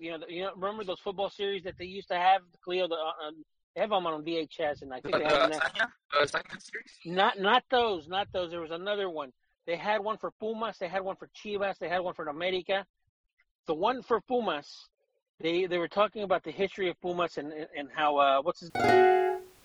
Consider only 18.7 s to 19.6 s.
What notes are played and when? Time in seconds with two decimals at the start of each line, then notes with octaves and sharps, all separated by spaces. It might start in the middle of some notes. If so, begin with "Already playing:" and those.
18.75 F#5
18.79 F5
18.84 G#4
18.88 F#4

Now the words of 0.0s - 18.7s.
You know, the, you know, remember those football series that they used to have? The Clio, the uh, um, they have them on VHS, and I think Uh, they have the them now. Hazaña? The Hazaña series? Not not those, not those. There was another one. They had one for Pumas. They had one for Chivas. They had one for America. The one for Pumas, they they were talking about the history of Pumas and and how uh, what's his